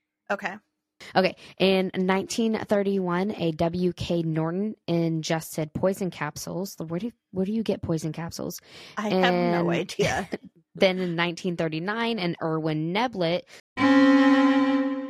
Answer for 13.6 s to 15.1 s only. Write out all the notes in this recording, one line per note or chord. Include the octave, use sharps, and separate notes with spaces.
C4 C#4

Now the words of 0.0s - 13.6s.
okay. Okay, in 1931, a W.K. Norton ingested poison capsules. Where do you, where do you get poison capsules? I have no idea. Then in 1939, an Erwin Neblett